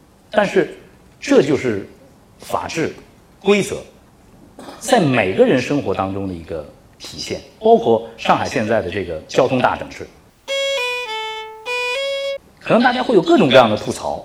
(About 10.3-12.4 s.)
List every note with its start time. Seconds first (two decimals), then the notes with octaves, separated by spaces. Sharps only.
10.48 C#5
10.77 B4
11.07 A4
11.66 B4
11.95 C#5